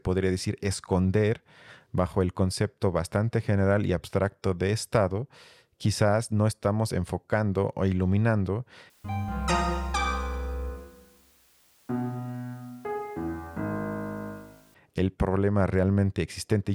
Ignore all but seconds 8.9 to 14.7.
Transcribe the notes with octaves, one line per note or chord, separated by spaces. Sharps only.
G2 G#3 G5
C2 E3 F3
F3 G3 F4 A#5 D#6
F2 B4 G5 D6 D#6
B2
G#4
E2
G#1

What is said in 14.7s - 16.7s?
el problema realmente existente.